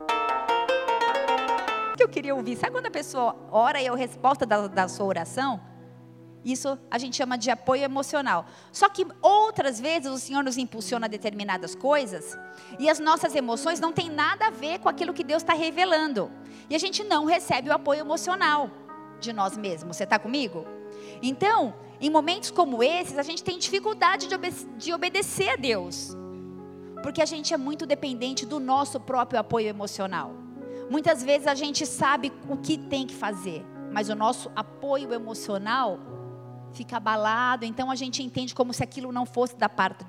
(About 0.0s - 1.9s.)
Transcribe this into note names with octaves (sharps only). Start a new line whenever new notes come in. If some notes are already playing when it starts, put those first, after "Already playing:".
Already playing: D#3
A#3 A4
C3
F3 A#4
F3 C5
A3 A#4
A#4
C3
C#5
C4 A#4
A4
C3 A#4
F#4
A3 A4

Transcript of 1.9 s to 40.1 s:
que eu queria ouvir. Sabe quando a pessoa ora e a resposta da, da sua oração? Isso a gente chama de apoio emocional. Só que outras vezes o Senhor nos impulsiona a determinadas coisas e as nossas emoções não têm nada a ver com aquilo que Deus está revelando. E a gente não recebe o apoio emocional de nós mesmos. Você está comigo? Então, em momentos como esses, a gente tem dificuldade de, obede de obedecer a Deus. Porque a gente é muito dependente do nosso próprio apoio emocional. Muitas vezes a gente sabe o que tem que fazer, mas o nosso apoio emocional fica abalado, então a gente entende como se aquilo não fosse da parte